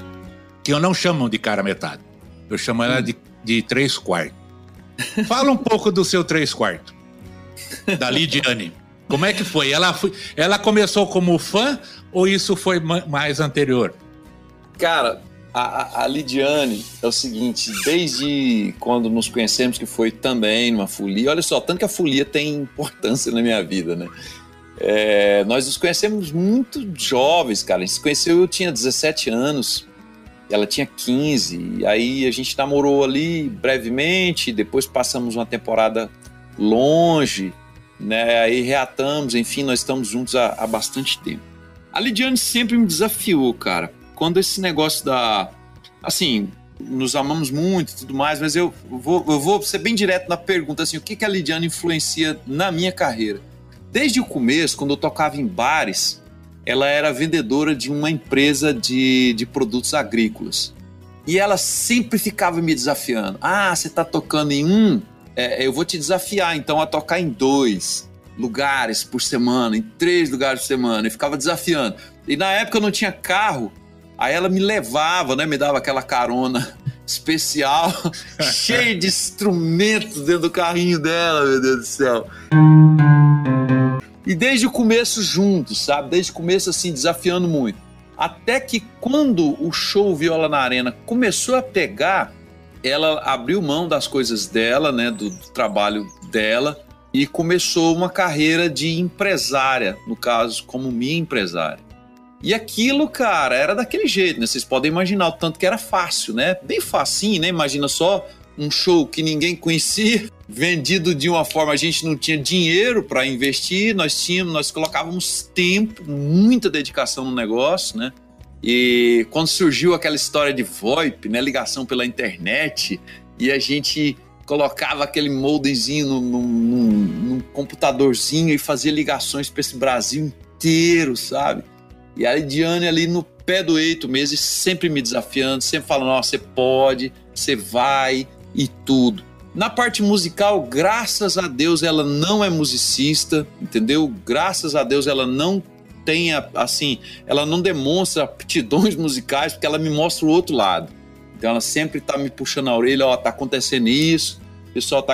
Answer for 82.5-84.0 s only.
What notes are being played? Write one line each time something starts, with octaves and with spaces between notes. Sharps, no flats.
D#3
D3
C3
C3